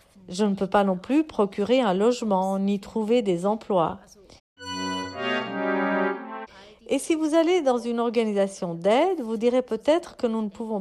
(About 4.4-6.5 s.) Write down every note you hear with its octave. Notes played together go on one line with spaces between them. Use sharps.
F#2 B4 F#6
B2 A3 G4 C#5 D#5 F5
F#3 G3 C#4 D#4 G4
A3 C4